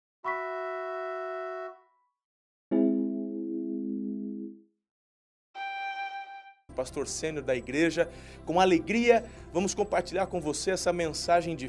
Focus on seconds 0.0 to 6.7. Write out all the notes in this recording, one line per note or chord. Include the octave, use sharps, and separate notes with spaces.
F#4 E5 B5 C#6 B6
G#3 C4 E4 G#4
G5